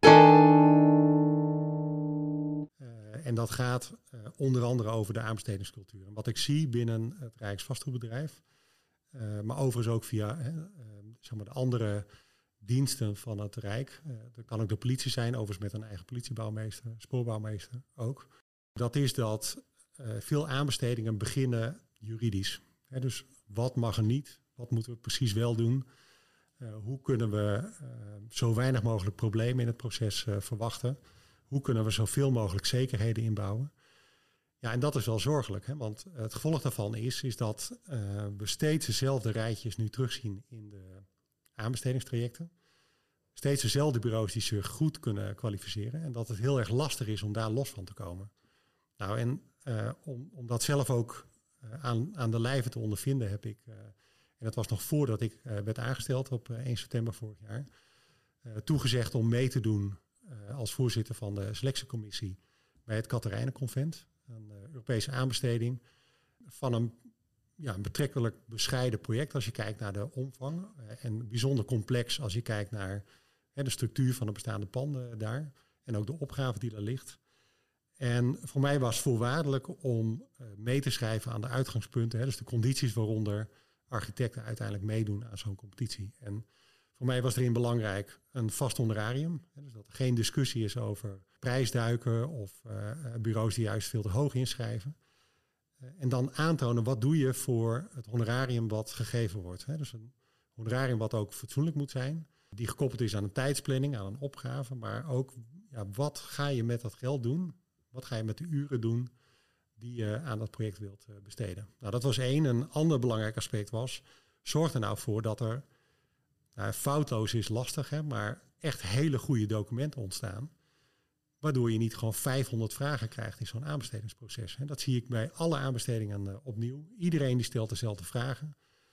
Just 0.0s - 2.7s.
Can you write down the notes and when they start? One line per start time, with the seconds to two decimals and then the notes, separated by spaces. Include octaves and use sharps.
0.03 D#3 D4 A4 G#5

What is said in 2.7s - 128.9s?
En dat gaat onder andere over de aanbestedingscultuur. En wat ik zie binnen het Rijksvastgoedbedrijf, maar overigens ook via zeg maar de andere diensten van het Rijk. dat kan ook de politie zijn, overigens met een eigen politiebouwmeester, spoorbouwmeester ook. Dat is dat veel aanbestedingen beginnen juridisch. dus wat mag er niet? Wat moeten we precies wel doen? Uh, hoe kunnen we zo weinig mogelijk problemen in het proces verwachten? Hoe kunnen we zoveel mogelijk zekerheden inbouwen? Ja, en dat is wel zorgelijk, hè? want het gevolg daarvan is, is dat we steeds dezelfde rijtjes nu terugzien in de aanbestedingstrajecten. Steeds dezelfde bureaus die zich goed kunnen kwalificeren en dat het heel erg lastig is om daar los van te komen. Nou, en om, om dat zelf ook eh, aan, aan de lijve te ondervinden heb ik, eh, en dat was nog voordat ik eh, werd aangesteld op 1 september vorig jaar, toegezegd om mee te doen als voorzitter van de selectiecommissie bij het Katerijnenconvent. Een Europese aanbesteding van een, ja, een betrekkelijk bescheiden project als je kijkt naar de omvang. en bijzonder complex als je kijkt naar de structuur van de bestaande panden daar. En ook de opgave die daar ligt. En voor mij was het voorwaardelijk om uh, mee te schrijven aan de uitgangspunten, hè, dus de condities waaronder architecten uiteindelijk meedoen aan zo'n competitie. En voor mij was erin belangrijk een vast honorarium. Dus dat er geen discussie is over prijsduiken of uh, bureaus die juist veel te hoog inschrijven. Uh, en dan aantonen wat doe je voor het honorarium wat gegeven wordt. Dus een honorarium wat ook fatsoenlijk moet zijn. Die gekoppeld is aan een tijdsplanning, aan een opgave. Maar ook ja, wat ga je met dat geld doen? Wat ga je met de uren doen die je aan dat project wilt besteden? Nou, dat was één. Een ander belangrijk aspect was, zorg er nou voor dat er nou, foutloos is lastig, hè, maar echt hele goede documenten ontstaan. Waardoor je niet gewoon 500 vragen krijgt in zo'n aanbestedingsproces. Dat zie ik bij alle aanbestedingen uh, opnieuw. Iedereen die stelt dezelfde vragen.